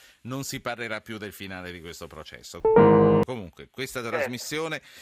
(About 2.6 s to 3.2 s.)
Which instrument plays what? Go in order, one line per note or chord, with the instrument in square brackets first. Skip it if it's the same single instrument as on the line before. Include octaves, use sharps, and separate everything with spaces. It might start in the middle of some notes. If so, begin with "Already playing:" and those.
[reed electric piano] A4
[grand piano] G#1 G#2 E3 [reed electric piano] A#4